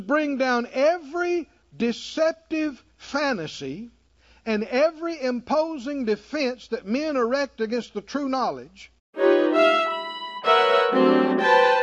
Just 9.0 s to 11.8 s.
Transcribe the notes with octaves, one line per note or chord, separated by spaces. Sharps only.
D#4 F4 G4 B4 C#5
E5 F5
B5
A#4 B4 C#5 E5 F#5
F#3 G3 A3 C4 D4
B4 C5 G5 A5